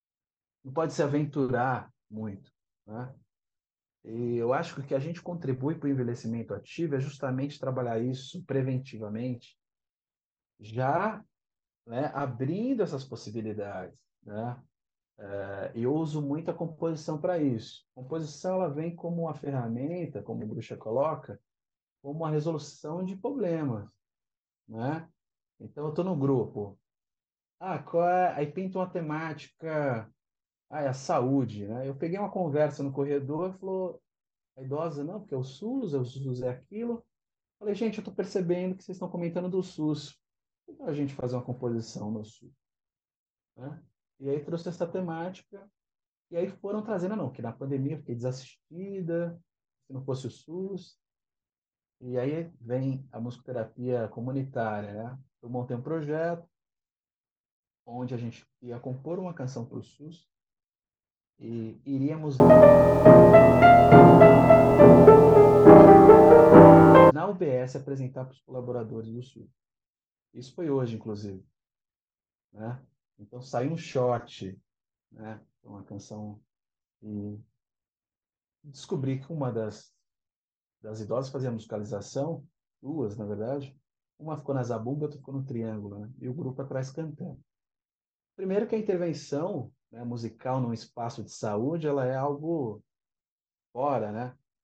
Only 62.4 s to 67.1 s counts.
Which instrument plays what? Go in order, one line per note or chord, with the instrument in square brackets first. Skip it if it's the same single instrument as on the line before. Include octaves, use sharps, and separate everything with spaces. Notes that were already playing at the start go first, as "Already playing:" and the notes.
Already playing: [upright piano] E1 E2 C#3 F3 D5
D#5
D5
E1 E2 C#3 F3 D#5
E5
F5
E1 E2 C#3 F3 F5
E5
E5
E1 E2 C#3 F3 D5
A4
G#4
A1 G2 E3 G3 G#4
G4
A4
A#4
A1 G2 E3 G3 B4
C5